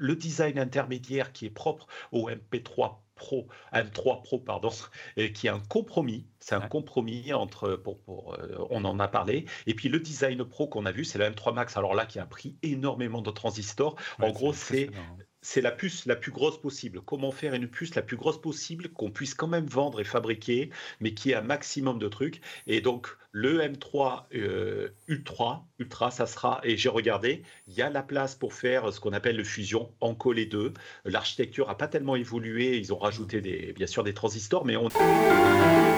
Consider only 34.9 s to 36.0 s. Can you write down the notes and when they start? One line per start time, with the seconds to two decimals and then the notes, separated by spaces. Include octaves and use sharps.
34.95 A4
34.99 E3 G4
35.15 A3
35.25 G4
35.30 G2 F4
35.45 G2 F4
35.61 E3 E4
35.76 A3 G4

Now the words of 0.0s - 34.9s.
Le design intermédiaire qui est propre au MP3 Pro, M3 Pro, pardon, qui est un compromis. C'est un compromis entre, pour, euh, on en a parlé. Et puis le design Pro qu'on a vu, c'est le M3 Max. Alors là, qui a pris énormément de transistors. en gros, c'est c'est la puce la plus grosse possible. Comment faire une puce la plus grosse possible qu'on puisse quand même vendre et fabriquer, mais qui ait un maximum de trucs. Et donc, le M3 euh, Ultra, Ultra, ça sera, et j'ai regardé, il y a la place pour faire ce qu'on appelle le fusion, en coller deux. L'architecture n'a pas tellement évolué, ils ont rajouté des, bien sûr des transistors, mais on